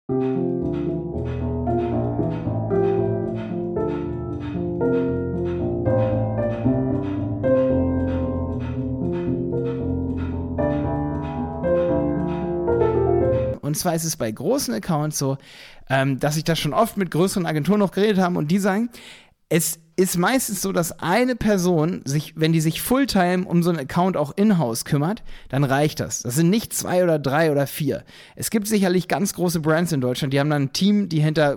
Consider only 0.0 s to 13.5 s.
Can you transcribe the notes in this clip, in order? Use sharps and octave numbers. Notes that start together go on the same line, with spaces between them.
C3 G4
F3
D2
E3
E1
E2
A#2 F4
A#1
E3
A1
F3 G4
A2
A2
F3
D2 A4
E1
G2
F3
C3 A#4
F1
F3
A#1
A1 C5
A1
A#2 D5
C2
G2
A1
C3 C5
F1
E2
E2
E1
C3
F3
C2
C3 A#4
F1
E2
E2
D2 D5
D2
E2
E2
F3 C5
D2
F3
F3
E1 A#4
A4
E1 G4
F4
A1 C5